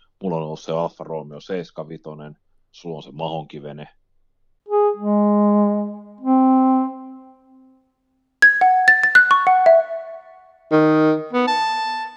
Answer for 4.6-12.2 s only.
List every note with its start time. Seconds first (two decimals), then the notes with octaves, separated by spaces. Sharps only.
4.69 G#4
4.97 G#3
6.21 C4
8.42 G#6
8.61 F#5
8.88 A6
9.04 A6
9.15 F#6
9.31 C#6
9.47 F#5
9.66 E5
10.72 D#3
11.33 B3
11.47 A5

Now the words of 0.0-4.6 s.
Mulla on ollut se Alfa Romeo 75, sulla on se Mahonkivene,